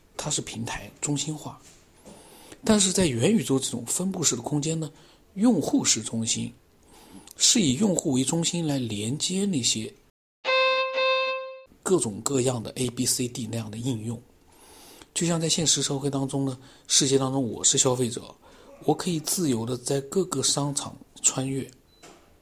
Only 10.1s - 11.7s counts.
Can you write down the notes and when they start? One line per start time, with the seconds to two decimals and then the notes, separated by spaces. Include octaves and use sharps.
10.44 C5
10.94 C5